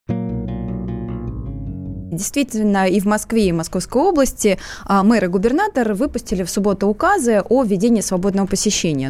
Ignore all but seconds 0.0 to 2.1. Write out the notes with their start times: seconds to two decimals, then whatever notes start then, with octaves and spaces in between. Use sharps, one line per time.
0.09 A#2 F#3 A#3
0.29 B1
0.48 A#2
0.68 B1
0.88 A#2
1.08 B1
1.27 G#1
1.46 C#3
1.67 F#2
1.85 G#1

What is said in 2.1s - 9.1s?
Действительно, и в Москве, и в Московской области а, мэр и губернатор выпустили в субботу указы о введении свободного посещения.